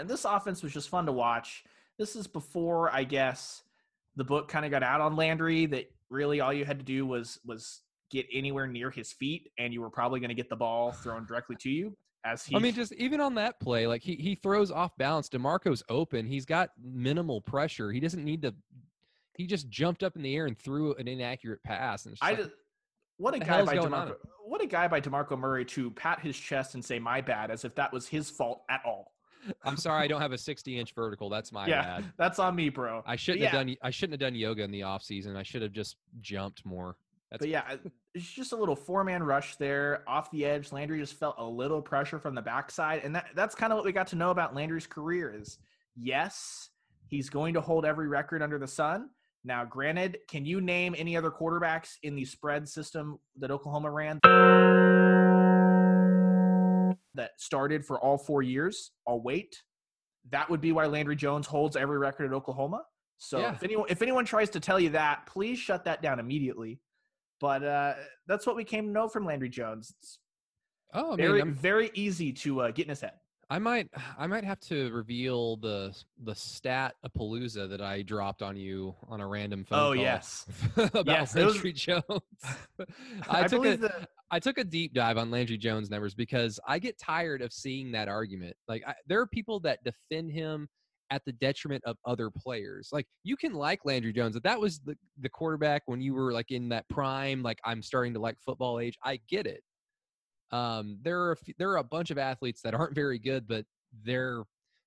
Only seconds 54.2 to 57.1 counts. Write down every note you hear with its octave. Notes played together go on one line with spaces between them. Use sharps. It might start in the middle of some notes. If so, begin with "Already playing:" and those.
F#3 A#4 C5 E6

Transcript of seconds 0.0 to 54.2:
And this offense was just fun to watch. This is before, I guess, the book kind of got out on Landry. That really all you had to do was was get anywhere near his feet, and you were probably going to get the ball thrown directly to you. As he, I mean, just even on that play, like he he throws off balance. Demarco's open. He's got minimal pressure. He doesn't need to. He just jumped up in the air and threw an inaccurate pass. And I like, just, what a guy by Demarco. What a guy by Demarco Murray to pat his chest and say "my bad" as if that was his fault at all. I'm sorry, I don't have a 60 inch vertical. That's my yeah, bad. that's on me, bro. I shouldn't But have done. I shouldn't have done yoga in the off season. I should have just jumped more. That's But yeah, it's just a little four man rush there off the edge. Landry just felt a little pressure from the backside, and that that's kind of what we got to know about Landry's career. Is yes, he's going to hold every record under the sun. Now, granted, can you name any other quarterbacks in the spread system that Oklahoma ran